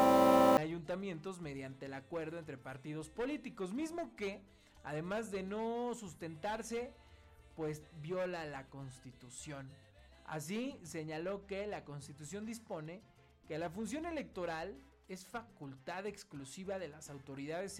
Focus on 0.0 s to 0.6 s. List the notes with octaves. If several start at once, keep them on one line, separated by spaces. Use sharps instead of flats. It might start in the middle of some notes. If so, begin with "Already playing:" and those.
Already playing: A2 G3 C4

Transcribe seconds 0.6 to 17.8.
ayuntamientos mediante el acuerdo entre partidos políticos, mismo que, además de no sustentarse, pues viola la constitución. Así señaló que la constitución dispone que la función electoral es facultad exclusiva de las autoridades